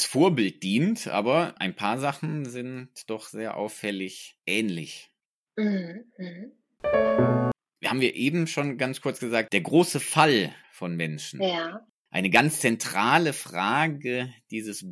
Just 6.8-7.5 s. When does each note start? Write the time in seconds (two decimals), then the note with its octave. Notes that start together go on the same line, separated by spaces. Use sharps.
6.84 D5
6.93 A3 C#5
7.18 B2